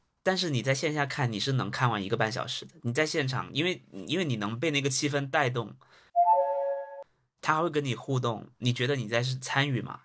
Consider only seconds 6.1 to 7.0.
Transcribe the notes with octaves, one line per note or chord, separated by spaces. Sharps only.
F5
A5
C#5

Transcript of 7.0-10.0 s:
他会跟你互动，你觉得你在是参与嘛？